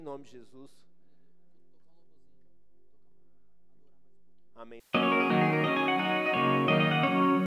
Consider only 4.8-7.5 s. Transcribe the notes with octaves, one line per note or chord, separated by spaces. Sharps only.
F#3 A#3 C#4 D#5
C#5
A#4
G#4
D#3 F#3 A#3 D#4 F#4
G#4
A#4
F#3 C#4 D#5
G#5
F#5
F#3 D#4 F#5
D#5
C#3 F#3 A#3 D#4 C#5
D#3 A#3 D#4 D#5
D#5
F#5
F#3 C#4 C#5